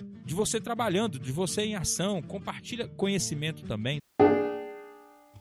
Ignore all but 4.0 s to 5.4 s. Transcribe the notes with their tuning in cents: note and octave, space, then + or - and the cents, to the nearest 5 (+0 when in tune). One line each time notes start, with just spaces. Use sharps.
D4 +0 G#4 -10 G5 -35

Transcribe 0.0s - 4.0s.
de você trabalhando, de você em ação, compartilha conhecimento também.